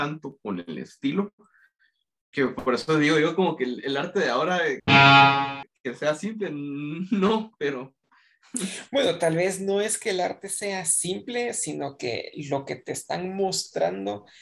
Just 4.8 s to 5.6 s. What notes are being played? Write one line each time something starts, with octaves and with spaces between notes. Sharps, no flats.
C#3